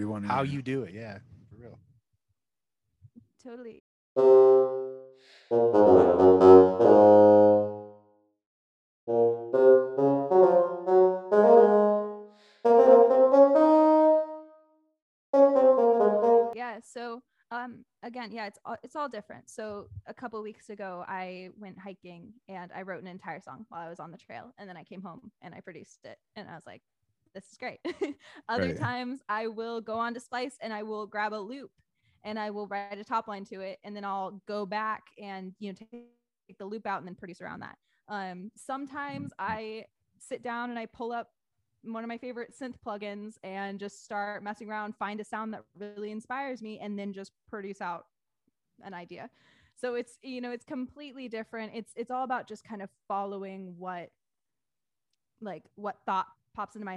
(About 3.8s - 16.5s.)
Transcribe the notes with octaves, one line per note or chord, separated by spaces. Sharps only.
C3
A#2
G#2
F#2
F2
F#2
F#2
A#2
G#2
A#2
C3
C#3
F#3
F3
F#3
G#3
A#3
G#3
A#3
C4
A#3
C4
C#4
D#4
C#4
C4
A#3
A#3
G#3
A#3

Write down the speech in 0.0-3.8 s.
want to how know. you do it. Yeah, for real. totally